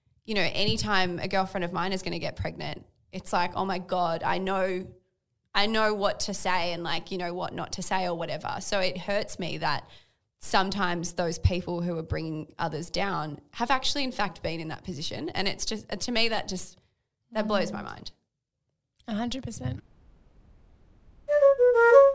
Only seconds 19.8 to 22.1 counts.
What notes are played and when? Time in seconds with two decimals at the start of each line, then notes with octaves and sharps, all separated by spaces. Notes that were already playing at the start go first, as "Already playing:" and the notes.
21.29 D5
21.41 C#5
21.58 B4
21.73 A#4
21.93 C#5